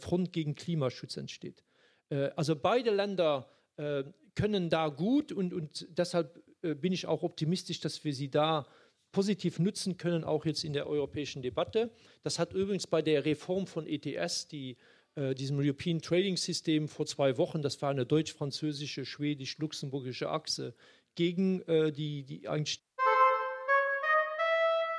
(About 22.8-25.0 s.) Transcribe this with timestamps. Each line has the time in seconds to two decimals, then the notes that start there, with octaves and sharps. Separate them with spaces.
22.99 C5
23.06 A4
23.12 C5
23.68 C#5
24.03 D#5
24.39 E5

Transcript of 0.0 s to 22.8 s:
Front gegen Klimaschutz entsteht. Äh, also beide Länder äh, können da gut und, und deshalb äh, bin ich auch optimistisch, dass wir sie da positiv nutzen können, auch jetzt in der europäischen Debatte. Das hat übrigens bei der Reform von ETS, die, äh, diesem European Trading System vor zwei Wochen, das war eine deutsch-französische, schwedisch-luxemburgische Achse, gegen äh, die, die, eigentlich